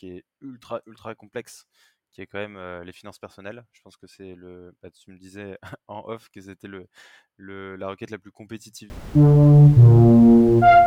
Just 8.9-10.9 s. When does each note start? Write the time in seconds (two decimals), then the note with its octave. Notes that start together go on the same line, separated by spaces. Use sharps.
9.15 D3
9.76 A#2
10.62 F5